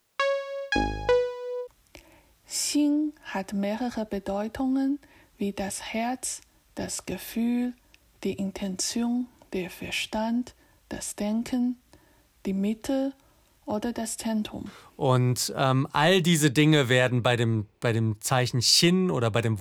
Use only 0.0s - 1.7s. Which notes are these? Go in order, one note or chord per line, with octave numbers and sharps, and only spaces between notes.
C#5
G#1 G#5
B4